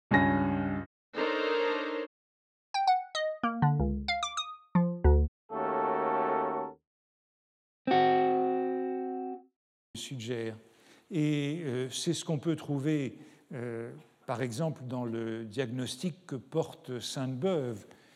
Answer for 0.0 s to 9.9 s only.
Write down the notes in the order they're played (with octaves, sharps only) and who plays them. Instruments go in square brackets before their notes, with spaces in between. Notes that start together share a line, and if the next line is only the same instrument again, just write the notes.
[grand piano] C#2 G2 C#4 G#5 A#6
[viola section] D4 D#4 A4 A#4 C5 C#5
[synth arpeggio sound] G5
F#5
D#5
A#3
D3
C#2
F5
D6
D#6
F3
D2
[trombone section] D#2 A3 C#4 F#4 A4 A#4
[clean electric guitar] C4 F#4